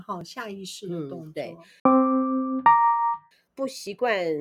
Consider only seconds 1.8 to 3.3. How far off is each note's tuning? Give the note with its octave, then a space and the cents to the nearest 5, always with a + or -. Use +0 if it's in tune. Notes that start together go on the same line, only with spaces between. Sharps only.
C4 +0 D6 +0
A#5 +0 D6 +0